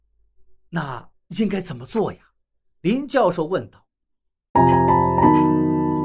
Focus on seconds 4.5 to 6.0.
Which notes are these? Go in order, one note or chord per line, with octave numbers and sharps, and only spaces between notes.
F2 C3 F3 G#5 A#5
G#5 A#5
A5 B5
A#5
D#3 F#3 B3 D#4 A5 B5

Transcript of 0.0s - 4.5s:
那应该怎么做呀？林教授问道。